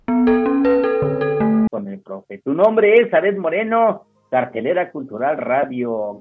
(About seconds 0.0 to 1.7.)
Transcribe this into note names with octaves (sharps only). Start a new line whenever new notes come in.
B3
A4
C#4
B4
A4
D3
A4
A3